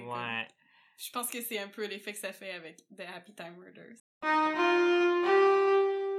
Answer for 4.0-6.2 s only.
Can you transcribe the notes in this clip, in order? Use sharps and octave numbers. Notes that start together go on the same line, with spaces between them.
D#4
F4
G4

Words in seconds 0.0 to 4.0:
comme. Ouais. Je pense que c'est un peu l'effet que ça fait avec The Happy Time Murders.